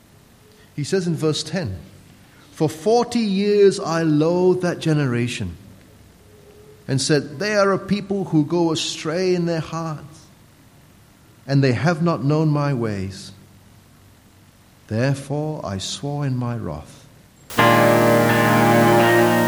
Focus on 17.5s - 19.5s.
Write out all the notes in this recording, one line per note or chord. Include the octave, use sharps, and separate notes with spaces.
A#2 D#3 G#3 D4
D#3 G#3 D4
F3 A#3 D#4 A#4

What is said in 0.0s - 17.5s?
He says in verse 10 For 40 years I loathed that generation and said, They are a people who go astray in their hearts, and they have not known my ways. Therefore I swore in my wrath,